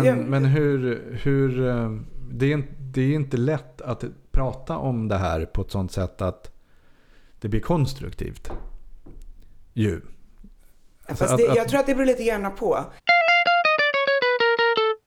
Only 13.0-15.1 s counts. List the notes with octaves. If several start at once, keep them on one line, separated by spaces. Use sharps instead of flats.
F5
E5
F5
F5
D#5
D5
C#5
C#5
B4
A#4
A#4
A4